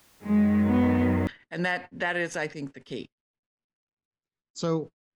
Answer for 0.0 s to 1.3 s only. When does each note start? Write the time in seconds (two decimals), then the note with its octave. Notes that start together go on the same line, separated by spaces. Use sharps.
0.23 F#2 D#3 F#3 G#3
0.67 B3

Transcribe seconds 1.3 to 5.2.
And that that is, I think, the key. So,